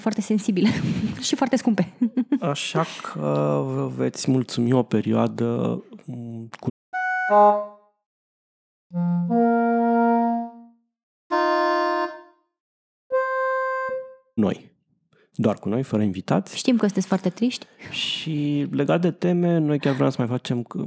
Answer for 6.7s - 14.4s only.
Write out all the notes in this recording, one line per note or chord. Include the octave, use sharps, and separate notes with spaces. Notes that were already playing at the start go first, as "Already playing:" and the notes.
F#5
G#3
F3
A#3 A#4
D#4 F4
C5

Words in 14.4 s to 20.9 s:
noi. Doar cu noi, fără invitați. Știm că sunteți foarte triști. Și legat de teme, noi chiar vreau să mai facem...